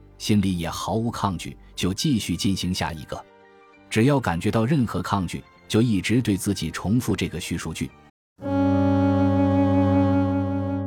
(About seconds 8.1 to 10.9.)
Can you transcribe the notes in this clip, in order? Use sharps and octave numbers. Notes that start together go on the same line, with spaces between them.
G2 C#4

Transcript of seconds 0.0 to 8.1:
心里也毫无抗拒，就继续进行下一个。只要感觉到任何抗拒，就一直对自己重复这个叙述句，